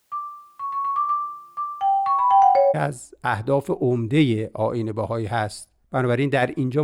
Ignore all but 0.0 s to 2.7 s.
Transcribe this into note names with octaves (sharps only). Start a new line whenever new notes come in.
D6
C#6
C#6
C#6
D6
D6
D6
G5
C#6
B5
G5
F#5
C#5